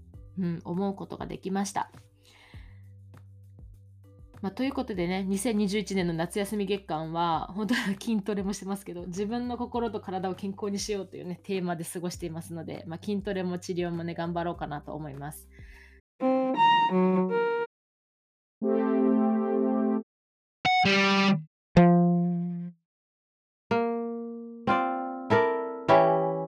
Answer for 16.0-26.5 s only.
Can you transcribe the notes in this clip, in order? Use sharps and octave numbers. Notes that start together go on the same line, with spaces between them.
C4
A#5
F#3
A#4
A3 C4 G4
F#5
G3
F3
A#3
C4 F4 D5
E4 A4 A#4 D5
E3 C#4 E4 G4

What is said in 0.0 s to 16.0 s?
うん、思うことができました。まあ、ということでね、2021年の夏休み月間は、本当は筋トレもしてますけど、自分の心と体を健康にしようというね、テーマで過ごしていますので、まあ、筋トレも治療もね、頑張ろうかなと思います。